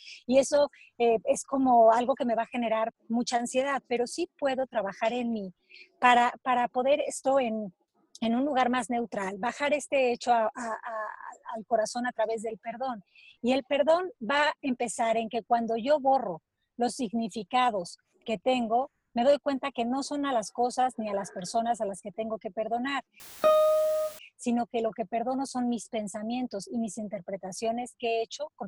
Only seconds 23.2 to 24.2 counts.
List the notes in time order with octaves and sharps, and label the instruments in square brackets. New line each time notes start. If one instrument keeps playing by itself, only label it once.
[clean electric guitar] D#5